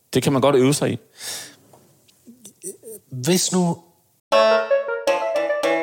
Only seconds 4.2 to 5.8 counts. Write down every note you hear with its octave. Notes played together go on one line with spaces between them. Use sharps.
A3 C#5
A#4
C#5
A#4
F3 C#5
E5
E3 D5
D5
E3 C#5